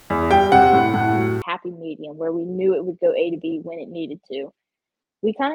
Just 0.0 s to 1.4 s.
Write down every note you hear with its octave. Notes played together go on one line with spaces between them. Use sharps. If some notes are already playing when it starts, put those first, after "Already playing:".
E2
G3 G5
C3 F#5
A2
A2
F#3